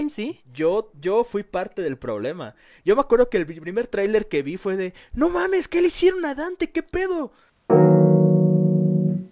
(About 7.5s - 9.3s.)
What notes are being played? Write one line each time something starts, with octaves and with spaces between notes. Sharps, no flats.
D#3 E3 F#3 A#3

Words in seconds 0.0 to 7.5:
DMC. Yo, yo fui parte del problema. Yo me acuerdo que el primer tráiler que vi fue de. No mames, ¿qué le hicieron a Dante? ¿Qué pedo?